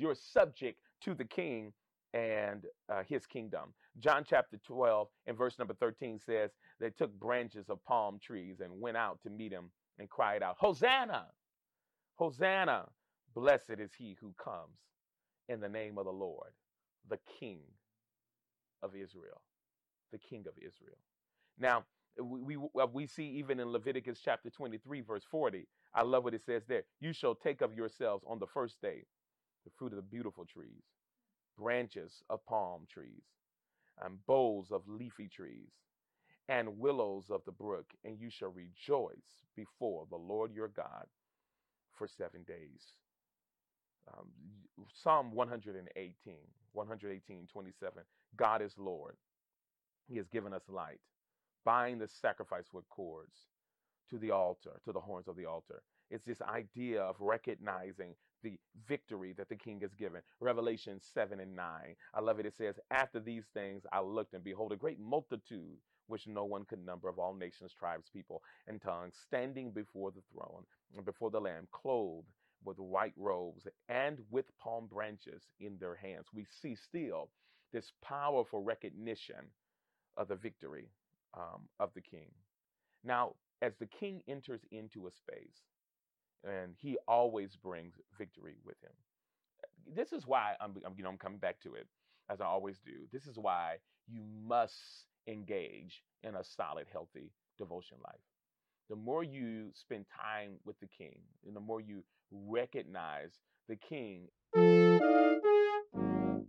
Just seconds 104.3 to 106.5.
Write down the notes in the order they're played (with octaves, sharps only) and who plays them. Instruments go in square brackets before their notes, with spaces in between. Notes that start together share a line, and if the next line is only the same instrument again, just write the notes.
[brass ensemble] F3 A4
D#4 E4 A4 D5 D#5 F5
G#4
G#1 F#3 A#3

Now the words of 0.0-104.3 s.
you're subject to the King and uh, his kingdom. John chapter 12 and verse number 13 says, They took branches of palm trees and went out to meet him and cried out, Hosanna! Hosanna! Blessed is he who comes in the name of the Lord, the King of Israel, the king of Israel. Now, we, we, uh, we see even in Leviticus chapter 23, verse 40, I love what it says there. You shall take of yourselves on the first day the fruit of the beautiful trees, branches of palm trees, and boughs of leafy trees, and willows of the brook, and you shall rejoice before the Lord your God for seven days. Um, Psalm 118, 118, 27. God is Lord. He has given us light. Bind the sacrifice with cords to the altar, to the horns of the altar. It's this idea of recognizing the victory that the king has given. Revelation 7 and 9. I love it. It says, After these things I looked, and behold, a great multitude which no one could number of all nations, tribes, people, and tongues, standing before the throne and before the Lamb, clothed with white robes and with palm branches in their hands. We see still this powerful recognition of the victory um, of the king. Now, as the king enters into a space, and he always brings victory with him. This is why I'm, you know, I'm coming back to it as I always do. This is why you must engage in a solid, healthy devotion life. The more you spend time with the king, and the more you recognize the king